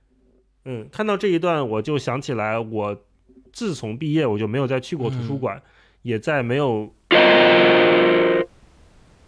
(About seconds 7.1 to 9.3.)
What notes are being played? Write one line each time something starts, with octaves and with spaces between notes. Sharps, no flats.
F4 F#4 A#4 C5 D#5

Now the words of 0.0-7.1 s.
嗯，看到这一段，我就想起来，我自从毕业，我就没有再去过图书馆，也再没有